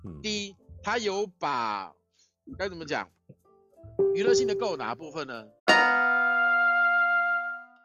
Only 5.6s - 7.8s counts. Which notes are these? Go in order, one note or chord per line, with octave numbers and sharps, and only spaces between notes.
B3 F5 A#5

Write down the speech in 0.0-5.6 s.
第一，它有把该怎么讲，娱乐性的够哪部分呢？